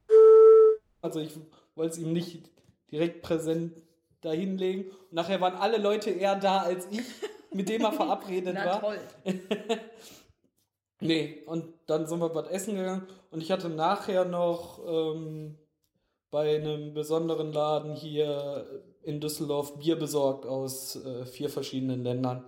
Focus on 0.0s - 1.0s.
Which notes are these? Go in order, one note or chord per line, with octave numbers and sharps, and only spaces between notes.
A4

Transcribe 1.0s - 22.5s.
Also ich wollte es ihm nicht direkt präsent dahinlegen. Und nachher waren alle Leute eher da als ich, mit dem er verabredet Na war. toll. Nee, und dann sind wir was essen gegangen und ich hatte nachher noch ähm, bei einem besonderen Laden hier in Düsseldorf Bier besorgt aus äh, vier verschiedenen Ländern.